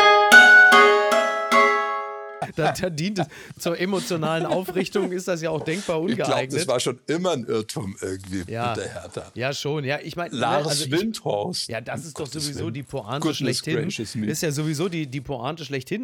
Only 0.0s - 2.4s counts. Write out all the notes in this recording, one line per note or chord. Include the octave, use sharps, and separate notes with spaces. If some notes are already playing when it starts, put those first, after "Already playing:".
Already playing: G#4 D#5 G#5
F#5
G#4 C#5 D#5
E5
G#4 C#5 E5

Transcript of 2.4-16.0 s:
Da, da dient es zur emotionalen Aufrichtung, ist das ja auch denkbar Ich glaube, ungeeignet. das war schon immer ein Irrtum irgendwie ja. mit der Hertha. ja, schon. Ja, ich meine, Lars also ich, Windhorst. Ja, das ist doch sowieso die Pointe Goodness schlechthin. Ist ja sowieso die, die Pointe schlechthin.